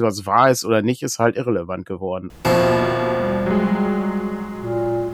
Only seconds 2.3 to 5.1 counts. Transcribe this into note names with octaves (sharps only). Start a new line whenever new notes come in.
D#2 B2 F3 A#3 C4 E4
G3
F#3 G#3
A#2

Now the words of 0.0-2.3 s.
was wahr ist oder nicht, ist halt irrelevant geworden.